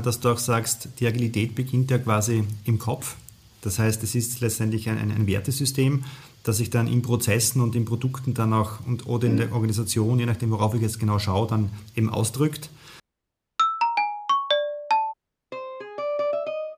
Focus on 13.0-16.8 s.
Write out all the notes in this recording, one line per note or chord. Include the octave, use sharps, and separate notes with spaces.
E6
A#5
G#5
C#6
D5
A5
C5
G#4
D5
D5
E5
D#5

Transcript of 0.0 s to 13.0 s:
dass du auch sagst, die Agilität beginnt ja quasi im Kopf. Das heißt, es ist letztendlich ein, ein Wertesystem, das sich dann in Prozessen und in Produkten dann auch und, oder in der Organisation, je nachdem, worauf ich jetzt genau schaue, dann eben ausdrückt.